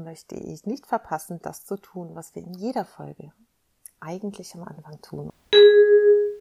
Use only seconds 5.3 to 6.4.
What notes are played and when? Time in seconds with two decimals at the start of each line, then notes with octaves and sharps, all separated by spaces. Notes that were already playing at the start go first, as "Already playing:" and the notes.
5.53 G#4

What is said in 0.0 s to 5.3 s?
möchte ich nicht verpassen, das zu tun, was wir in jeder Folge eigentlich am Anfang tun.